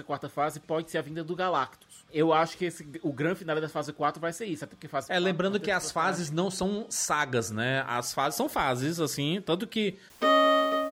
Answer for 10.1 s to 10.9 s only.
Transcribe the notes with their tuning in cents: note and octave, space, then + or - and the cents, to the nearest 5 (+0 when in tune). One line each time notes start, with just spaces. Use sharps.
C#4 +0 D#5 +0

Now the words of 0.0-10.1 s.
quarta fase pode ser a vinda do Galactus. Eu acho que esse, o grande final da fase 4 vai ser isso, até porque fase É, 4, lembrando que as fases não são sagas, né? As fases são fases, assim, tanto que